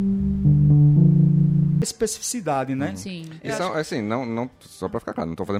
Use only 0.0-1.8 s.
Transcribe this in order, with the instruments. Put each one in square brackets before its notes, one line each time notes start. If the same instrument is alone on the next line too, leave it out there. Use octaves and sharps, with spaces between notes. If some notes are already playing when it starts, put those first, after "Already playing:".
Already playing: [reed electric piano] G3
D2
D3
D3
F3